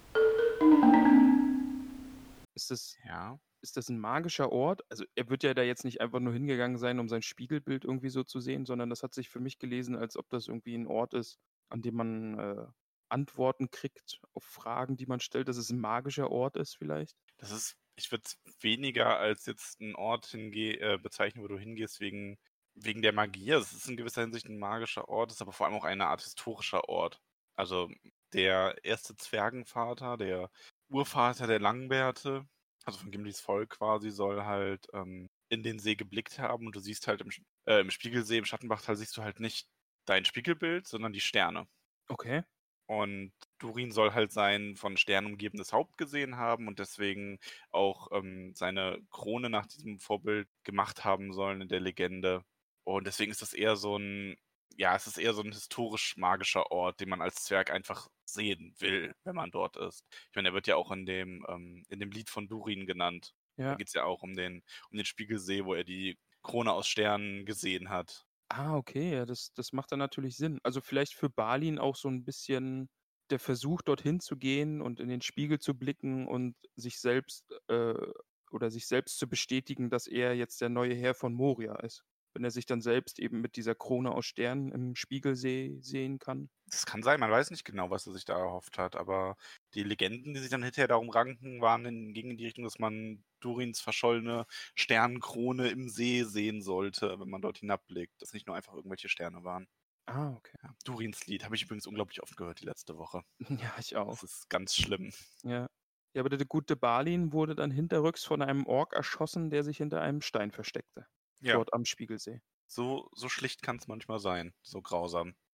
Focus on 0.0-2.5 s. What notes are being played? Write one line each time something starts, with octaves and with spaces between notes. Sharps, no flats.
A4
A#4
D#4
D4
A#3
D4
C4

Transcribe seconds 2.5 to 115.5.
Ist das, Ja. ist das ein magischer Ort? Also er wird ja da jetzt nicht einfach nur hingegangen sein, um sein Spiegelbild irgendwie so zu sehen, sondern das hat sich für mich gelesen, als ob das irgendwie ein Ort ist, an dem man äh, Antworten kriegt auf Fragen, die man stellt, dass es ein magischer Ort ist vielleicht. Das ist, ich würde es weniger als jetzt einen Ort hinge äh, bezeichnen, wo du hingehst wegen, wegen der Magie. Also Es ist in gewisser Hinsicht ein magischer Ort, ist aber vor allem auch eine Art historischer Ort. Also der erste Zwergenvater, der Urvater der Langbärte, also von Gimlis Volk quasi, soll halt ähm, in den See geblickt haben und du siehst halt im, äh, im Spiegelsee, im Schattenbachtal siehst du halt nicht dein Spiegelbild, sondern die Sterne. Okay. Und Durin soll halt sein von Sternen umgebenes Haupt gesehen haben und deswegen auch ähm, seine Krone nach diesem Vorbild gemacht haben sollen in der Legende. Und deswegen ist das eher so ein, ja, es ist eher so ein historisch-magischer Ort, den man als Zwerg einfach sehen will, wenn man dort ist. Ich meine, er wird ja auch in dem, ähm, in dem Lied von Durin genannt. Da Ja. geht es ja auch um den, um den Spiegelsee, wo er die Krone aus Sternen gesehen hat. Ah, okay, ja, das, das macht dann natürlich Sinn. Also vielleicht für Balin auch so ein bisschen der Versuch, dorthin zu gehen und in den Spiegel zu blicken und sich selbst äh, oder sich selbst zu bestätigen, dass er jetzt der neue Herr von Moria ist. Wenn er sich dann selbst eben mit dieser Krone aus Sternen im Spiegelsee sehen kann. Das kann sein, man weiß nicht genau, was er sich da erhofft hat, aber die Legenden, die sich dann hinterher darum ranken, waren in, gingen in die Richtung, dass man Durins verschollene Sternenkrone im See sehen sollte, wenn man dort hinabblickt. Dass nicht nur einfach irgendwelche Sterne waren. Ah, okay. Ja, Durins Lied habe ich übrigens unglaublich oft gehört die letzte Woche. Ja, ich auch. Das ist ganz schlimm. Ja. Ja, aber der gute Balin wurde dann hinterrücks von einem Ork erschossen, der sich hinter einem Stein versteckte. Ja. Dort am Spiegelsee. So, so schlicht kann es manchmal sein. So grausam.